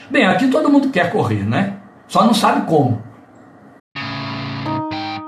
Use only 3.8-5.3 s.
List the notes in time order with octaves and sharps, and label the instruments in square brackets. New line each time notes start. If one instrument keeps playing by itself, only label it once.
[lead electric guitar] A2 C#3
[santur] D#4
[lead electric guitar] G#2 G5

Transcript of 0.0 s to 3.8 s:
Bem, aqui todo mundo quer correr, né? Só não sabe como.